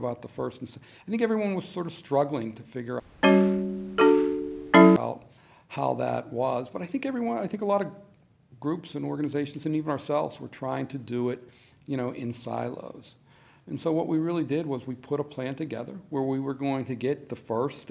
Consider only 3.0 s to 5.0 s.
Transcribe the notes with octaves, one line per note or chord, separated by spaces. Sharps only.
G3 C#4 F#4 C#5
D4 F#4 A4
F#3 C#4 E4 A4 E5